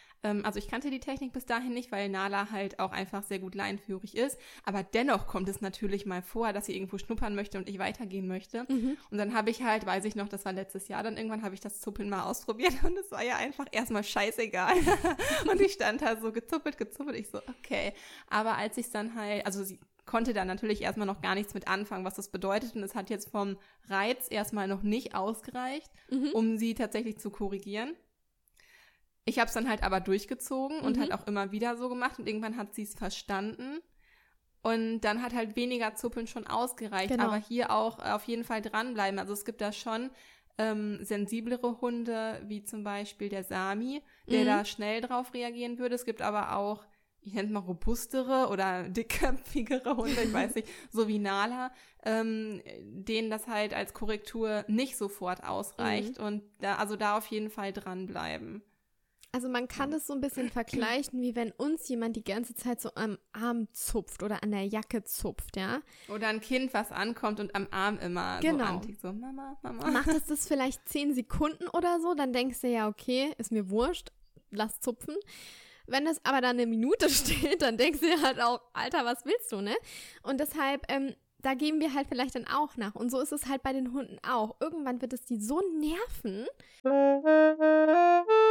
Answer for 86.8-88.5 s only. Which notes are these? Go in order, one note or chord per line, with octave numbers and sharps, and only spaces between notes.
C4
C#4
D#4
D#4
D#4
F4
A4